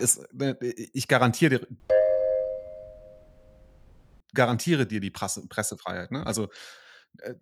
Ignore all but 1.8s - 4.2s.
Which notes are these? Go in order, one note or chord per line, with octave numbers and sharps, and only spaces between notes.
C5 D#5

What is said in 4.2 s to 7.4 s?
garantiere dir die Presse, Pressefreiheit, ne? Also äh,